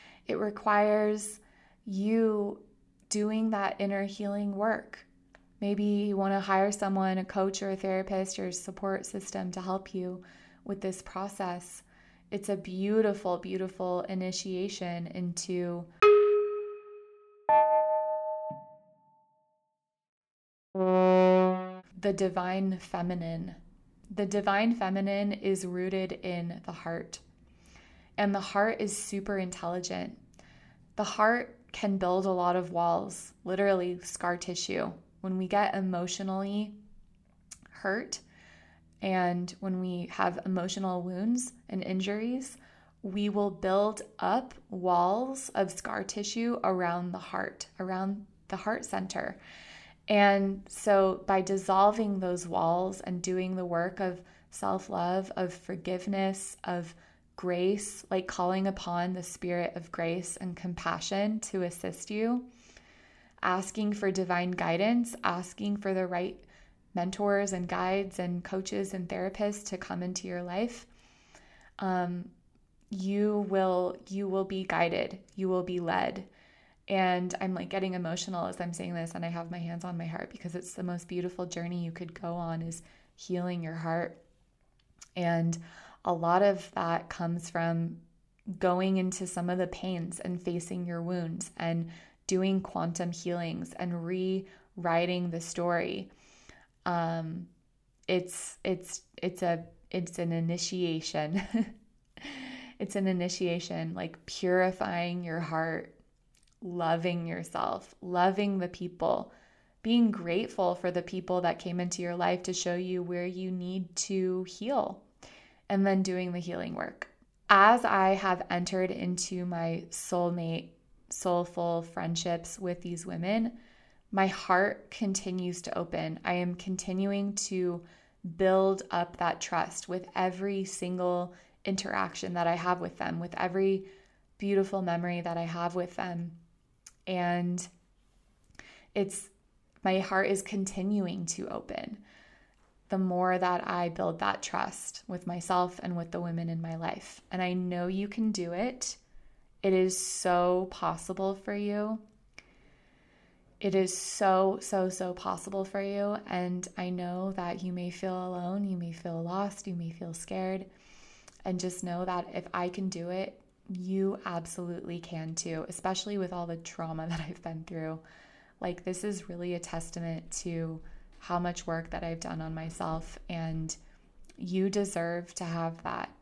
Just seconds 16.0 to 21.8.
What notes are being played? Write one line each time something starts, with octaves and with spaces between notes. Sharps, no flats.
G#4
D#5 A5
F#3